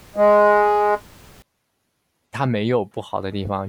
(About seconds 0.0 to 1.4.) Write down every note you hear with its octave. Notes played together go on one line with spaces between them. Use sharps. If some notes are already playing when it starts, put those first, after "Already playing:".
G#3